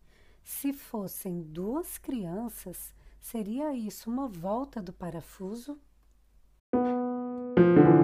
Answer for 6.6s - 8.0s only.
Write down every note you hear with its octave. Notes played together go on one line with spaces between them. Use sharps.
B3
F3
D3
E3